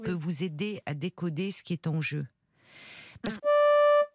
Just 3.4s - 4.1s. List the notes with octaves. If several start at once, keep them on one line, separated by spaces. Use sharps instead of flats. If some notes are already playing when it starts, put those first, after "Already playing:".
D5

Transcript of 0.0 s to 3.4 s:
peut vous aider à décoder ce qui est en jeu. Parce Mhm.